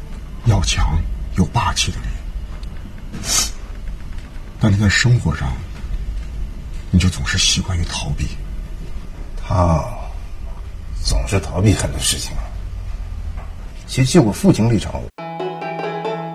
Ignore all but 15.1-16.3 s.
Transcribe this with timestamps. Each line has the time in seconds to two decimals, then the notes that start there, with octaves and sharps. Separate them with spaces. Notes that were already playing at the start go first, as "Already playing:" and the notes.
15.18 E3
15.40 E3 F#4
15.61 E3 G4
15.79 G4
15.83 E3 G#4
16.05 E3 A4